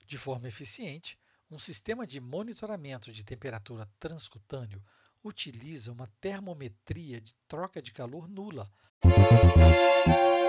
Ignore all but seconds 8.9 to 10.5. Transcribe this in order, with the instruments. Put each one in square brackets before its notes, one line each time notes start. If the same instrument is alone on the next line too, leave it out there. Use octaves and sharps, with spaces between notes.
[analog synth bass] F2 [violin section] F4 A4 C#5
[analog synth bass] G2
A#2
F2
[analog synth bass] E2 [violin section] F4 C#5 F5 A5
[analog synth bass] E2 [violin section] F4 C#5 G5